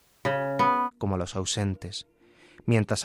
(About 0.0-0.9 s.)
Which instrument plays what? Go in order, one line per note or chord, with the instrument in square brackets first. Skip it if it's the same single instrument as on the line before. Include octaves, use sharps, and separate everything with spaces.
[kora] C#3
B3